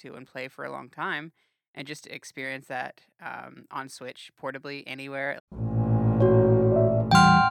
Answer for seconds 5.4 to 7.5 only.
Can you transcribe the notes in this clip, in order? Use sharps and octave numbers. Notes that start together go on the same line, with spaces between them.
A1 A#2
F#4 C#5
D5 E5
E2 E3 G3 F#5 G5 C6 F6